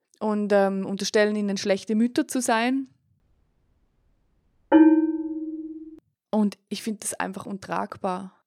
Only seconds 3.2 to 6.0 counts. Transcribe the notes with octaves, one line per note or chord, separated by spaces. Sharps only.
D#4 E4 C#5 A5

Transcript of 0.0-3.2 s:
und ähm, unterstellen ihnen schlechte Mütter zu sein.